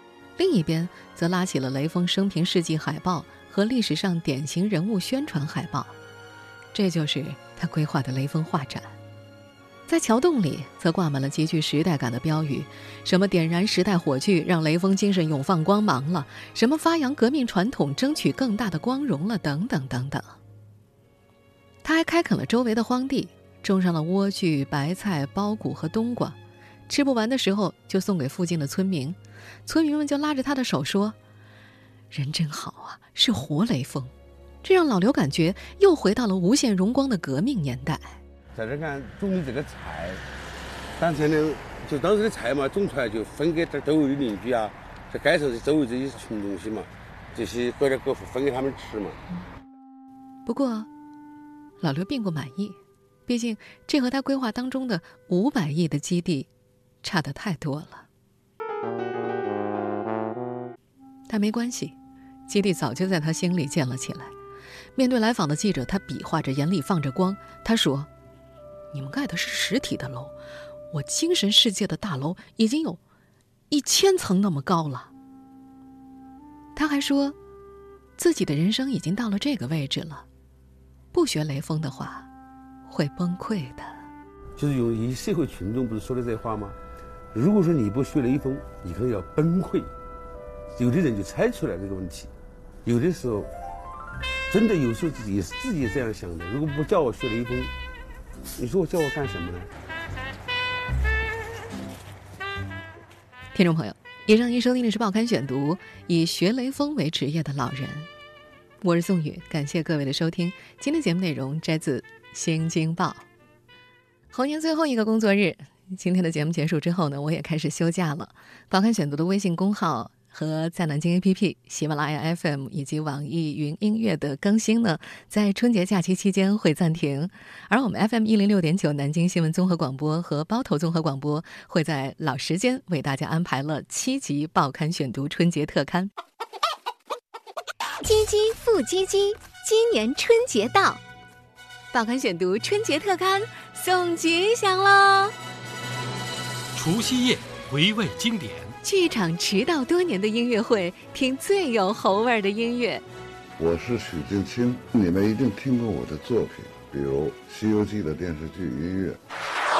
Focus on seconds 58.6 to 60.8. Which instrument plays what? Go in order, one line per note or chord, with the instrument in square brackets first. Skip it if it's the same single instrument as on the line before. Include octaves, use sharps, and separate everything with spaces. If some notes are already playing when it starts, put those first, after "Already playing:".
Already playing: [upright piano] A4 A#4
G#4
[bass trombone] A#2 [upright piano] G4
[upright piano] F#4
[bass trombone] A#2 [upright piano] G#4
[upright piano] F#4
G4
[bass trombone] G#2 [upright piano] F#4
[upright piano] F4
[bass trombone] A2
B2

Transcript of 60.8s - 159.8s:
但没关系，基地早就在他心里建了起来。面对来访的记者，他比划着，眼里放着光。他说：“你们盖的是实体的楼，我精神世界的大楼已经有一千层那么高了。”他还说，自己的人生已经到了这个位置了，不学雷锋的话。会崩溃的，就是有一些社会群众不是说的这话吗？如果说你不学雷锋，你可能要崩溃。有的人就猜出来这个问题，有的时候真的有时候也是自己这样想的。如果不叫我学雷锋，你说我叫我干什么呢？听众朋友，以上您收听的是《报刊选读》，以学雷锋为职业的老人，我是宋宇，感谢各位的收听。今天节目内容摘自。新京报，猴年最后一个工作日，今天的节目结束之后呢，我也开始休假了。报刊选读的微信公号和在南京 APP、喜马拉雅 FM 以及网易云音乐的更新呢，在春节假期期间会暂停。而我们 FM 一零六点九南京新闻综合广播和包头综合广播会在老时间为大家安排了七集报刊选读春节特刊。唧唧复唧唧，今年春节到，报刊选读春节特刊送吉祥喽！除夕夜回味经典，去一场迟到多年的音乐会，听最有猴味儿的音乐。我是许镜清，你们一定听过我的作品，比如《西游记》的电视剧音乐。